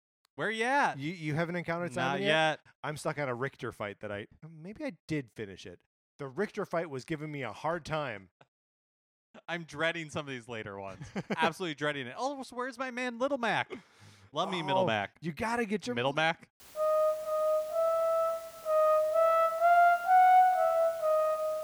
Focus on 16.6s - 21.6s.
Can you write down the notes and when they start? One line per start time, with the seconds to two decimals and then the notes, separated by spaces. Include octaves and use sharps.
16.77 D#5
17.25 D#5
17.72 E5
18.66 D#5
19.13 E5
19.61 F5
20.08 F#5
20.55 E5
21.02 D#5